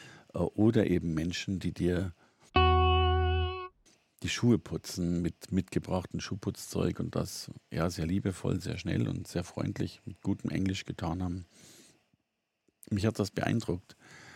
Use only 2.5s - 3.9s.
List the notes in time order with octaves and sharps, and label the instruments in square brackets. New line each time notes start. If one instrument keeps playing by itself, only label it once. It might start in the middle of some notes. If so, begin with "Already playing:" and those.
[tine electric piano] E2 [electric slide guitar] F#4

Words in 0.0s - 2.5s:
Äh, oder eben Menschen, die dir